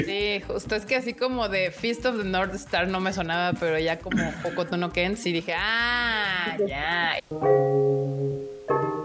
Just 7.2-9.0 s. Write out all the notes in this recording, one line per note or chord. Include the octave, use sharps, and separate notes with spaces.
D#3
C#3 C#4 G#4 C5 F5
C#3 D#4 G4 A#4 D#5
D#3